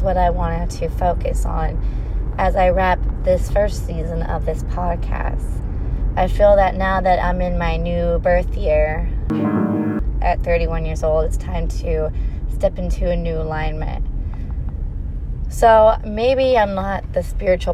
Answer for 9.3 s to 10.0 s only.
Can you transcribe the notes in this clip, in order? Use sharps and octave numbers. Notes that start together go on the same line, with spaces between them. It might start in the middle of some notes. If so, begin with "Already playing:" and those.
Already playing: A2 D#3
G2
G#2
A2 F#3
D#3